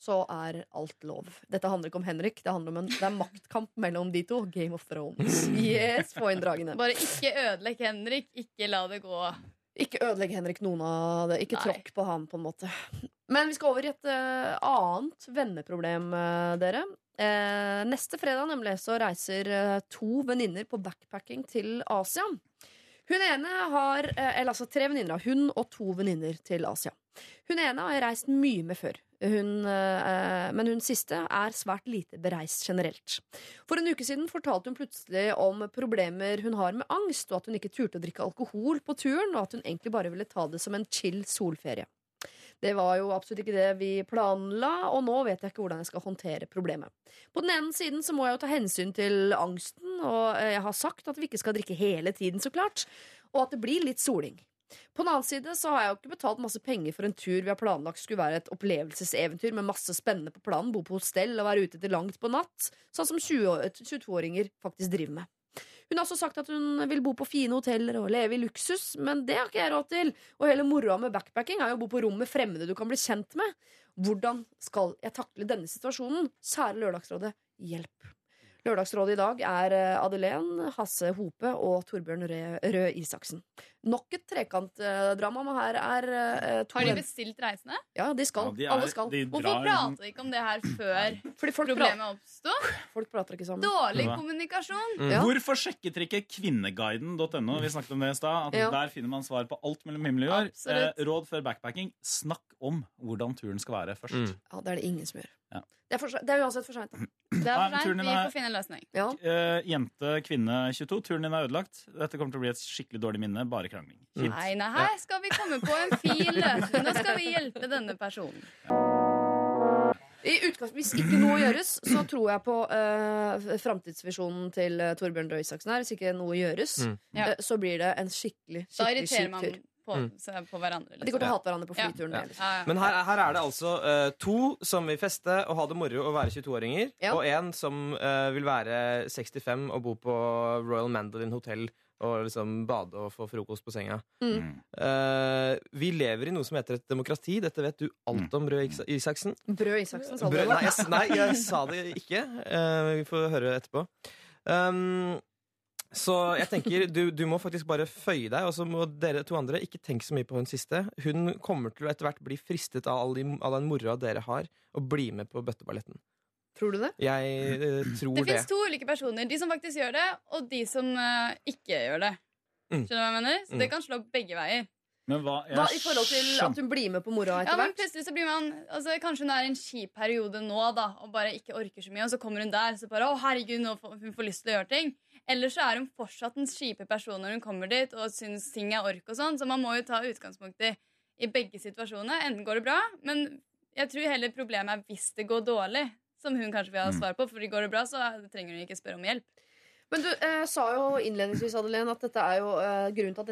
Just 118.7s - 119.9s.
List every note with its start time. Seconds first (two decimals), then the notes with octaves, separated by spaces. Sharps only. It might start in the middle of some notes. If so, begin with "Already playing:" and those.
Already playing: A#2 F#3 B3 D#4
119.51 B2 A#3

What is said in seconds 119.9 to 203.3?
I utgangspunkt, hvis ikke noe gjøres, så tror jeg på uh, framtidsvisjonen til uh, Torbjørn Røe Isaksen her. Hvis ikke noe gjøres, Mm. Eh, så blir det en skikkelig, skikkelig kjip tur. På, Mm. på hverandre. De går til å Liksom. hate hverandre på flyturen. Ja. Liksom. Ja, ja. Men her, her er det altså uh, to som vil feste og ha det moro og være 22-åringer, Ja. og en som uh, vil være 65 og bo på Royal Mandolin Hotel og liksom bade og få frokost på senga. Mm. Uh, vi lever i noe som heter et demokrati. Dette vet du alt om, Brød Is- Isaksen. Brød Isaksen, sa du Brød, det? nei, jeg, nei, jeg sa det ikke. Uh, vi får høre etterpå. Um, så jeg tenker, du, du må faktisk bare føye deg, og så må dere to andre ikke tenke så mye på hun siste. Hun kommer til å etter hvert bli fristet av all, de, all den moroa dere har, og bli med på bøtteballetten. Tror du det? Jeg uh, tror Det det. fins to ulike personer. De som faktisk gjør det, og de som uh, ikke gjør det. Mm. Skjønner du hva jeg mener? Så Mm. det kan slå begge veier. Men hva, jeg Hva i forhold til at hun blir med på moroa Ja, etter men plutselig så blir man altså, Kanskje hun er i en kjip periode nå da og bare ikke orker så mye, og så kommer hun der så bare Å, herregud, nå får hun får lyst til å gjøre ting. Eller så er hun fortsatt en kjipe person når hun kommer dit og syns ting er ork og sånn, så man må jo ta utgangspunkt i, i begge situasjoner. Enten går det bra, men jeg tror heller problemet er hvis det går dårlig, som hun kanskje vil ha Mm. svar på. For går det bra, så trenger hun ikke spørre om hjelp. Men du eh, sa jo innledningsvis Adeline, at dette er jo, eh, grunnen til at